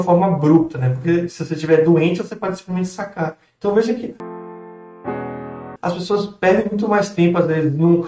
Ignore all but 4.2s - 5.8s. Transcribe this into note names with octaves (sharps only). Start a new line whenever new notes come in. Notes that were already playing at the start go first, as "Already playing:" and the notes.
Already playing: F3 A3 C4
E2 B2 G#3 C#4 F#4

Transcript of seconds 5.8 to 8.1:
as pessoas perdem muito mais tempo, às vezes,